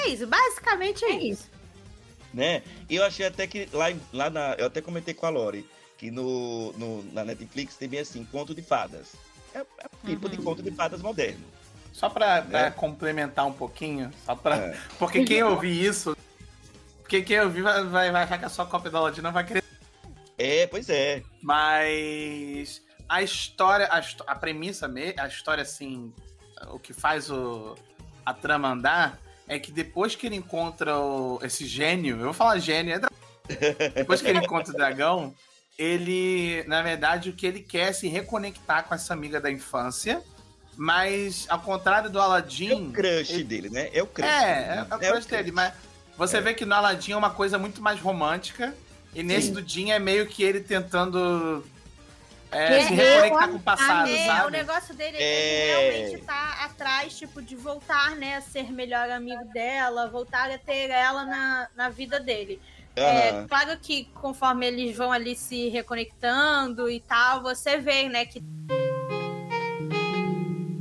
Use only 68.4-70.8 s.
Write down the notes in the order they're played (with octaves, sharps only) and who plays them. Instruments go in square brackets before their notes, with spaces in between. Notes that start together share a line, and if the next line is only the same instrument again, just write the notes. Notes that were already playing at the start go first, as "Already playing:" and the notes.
Already playing: [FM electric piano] D#3
[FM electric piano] C#3 [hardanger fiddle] C5
[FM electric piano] F3 [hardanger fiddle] G#4
[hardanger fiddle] A#4
[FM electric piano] D#3
[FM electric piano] F3 [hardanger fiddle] G#4
[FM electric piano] F#3
D#3
F3
D#3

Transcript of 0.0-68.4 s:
É, é isso, basicamente é, é isso. Né? E eu achei até que lá, lá na. Eu até comentei com a Lori que no, no na Netflix tem bem assim, conto de fadas. É, é um tipo uhum. de conto de fadas moderno. Só pra, pra é. complementar um pouquinho, só pra. É. Porque quem ouvir isso. Porque quem ouvir vai, vai, vai achar que a sua cópia da não vai querer. É, pois é. Mas a história, a, a premissa, a história assim, o que faz o, a trama andar é que depois que ele encontra o, esse gênio, eu vou falar gênio, é depois que ele encontra o dragão, ele, na verdade, o que ele quer é se reconectar com essa amiga da infância. Mas, ao contrário do Aladdin. É o crush ele... dele, né? É o crush. É, é, é, o crush dele. Mas você é. vê que no Aladdin é uma coisa muito mais romântica. E nesse Sim. do Jim é meio que ele tentando é, se reconectar com o passado, é, sabe? O negócio dele é, é realmente tá atrás, tipo, de voltar, né, a ser melhor amigo dela, voltar a ter ela na, na vida dele. Uhum. É, claro que conforme eles vão ali se reconectando e tal, você vê, né, que